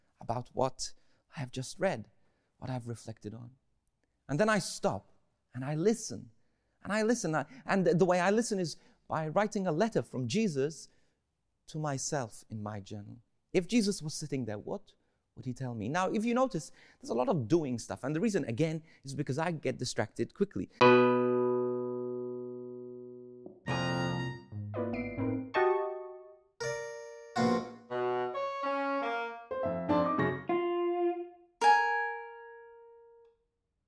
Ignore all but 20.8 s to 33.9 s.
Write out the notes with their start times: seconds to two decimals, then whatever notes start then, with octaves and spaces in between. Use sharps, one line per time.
20.81 B2 B4
23.68 C2 F2 A#2 G#5 A#5
24.52 G#2
24.74 A#3 E4 F4 B4 D5 D#5
24.92 G1 B3 E5 C7 D7
25.17 A2 C4 D#4 A#4 B4
25.54 F#4 G4 D#5 A5 C#6
26.61 A#4 D5
27.36 A#1 B2 A#3 F4 F#4
27.91 B2
28.34 C#5
28.63 C#4
29.02 A#3
29.51 C5
29.63 F2 E5
29.88 F2 D4 A5 C6
30.04 D#4 D6
30.18 F#2 C#3 C#6 A#6
30.49 F4
31.61 A#4 G#5